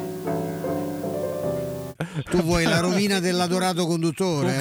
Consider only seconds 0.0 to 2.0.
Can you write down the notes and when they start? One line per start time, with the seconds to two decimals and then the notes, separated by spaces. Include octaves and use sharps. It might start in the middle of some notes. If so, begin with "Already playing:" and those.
Already playing: A1 G2 F#3
0.25 A1 G2 F#3 A4
0.64 A1 G2 D3 F#3 C5
1.03 A1 G2 D3 F#3 C5
1.14 D5
1.23 C5
1.32 D5
1.43 E2 C3 F#3 D5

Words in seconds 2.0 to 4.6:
vuoi, tu vuoi la rovina dell'adorato conduttore?